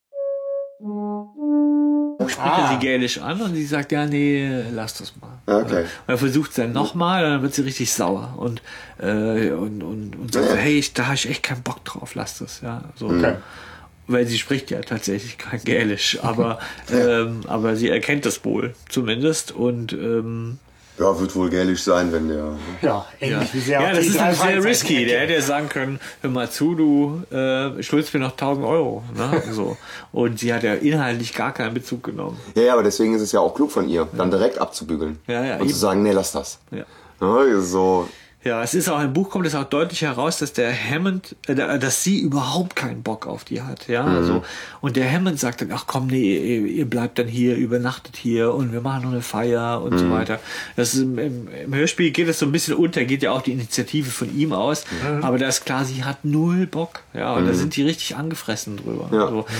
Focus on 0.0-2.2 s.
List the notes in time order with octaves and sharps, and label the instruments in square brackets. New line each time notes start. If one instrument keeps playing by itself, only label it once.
[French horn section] C#5
G#3
D4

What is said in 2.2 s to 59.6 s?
Buch spricht Ah. er sie Gälisch an und sie sagt, ja, nee, lass das mal. Okay. Und er versucht es dann nochmal und dann wird sie richtig sauer und, äh, und, und, und sagt so, hey, ich, da habe ich echt keinen Bock drauf, lass das. Ja, so. Okay. Weil sie spricht ja tatsächlich kein Gälisch, aber, ähm, aber sie erkennt das wohl zumindest und ähm, Ja, wird wohl Gälisch sein, wenn der. Ja, ähnlich ja, wie sehr ja das ist dann sehr risky. Der hätte ja sagen können, hör mal zu, du äh, schuldest mir noch 1000 Euro. Ne? So. Und sie hat ja inhaltlich gar keinen Bezug genommen. Ja, ja, aber deswegen ist es ja auch klug von ihr, dann direkt abzubügeln. Ja, ja, und eben. zu sagen, nee, lass das. Ja. Ne, so, Ja, es ist auch im Buch kommt es auch deutlich heraus, dass der Hammond, äh, dass sie überhaupt keinen Bock auf die hat, ja. Mhm. Also und der Hammond sagt dann, ach komm, nee, ihr, ihr bleibt dann hier, übernachtet hier und wir machen noch eine Feier und Mhm. so weiter. Das ist im, im, im Hörspiel geht es so ein bisschen unter, geht ja auch die Initiative von ihm aus, Mhm. aber da ist klar, sie hat null Bock, ja. Und da sind die richtig angefressen drüber. Ja. So.